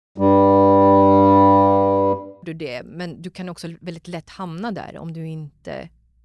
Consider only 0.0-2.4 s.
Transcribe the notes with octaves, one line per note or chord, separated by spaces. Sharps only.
G2 G3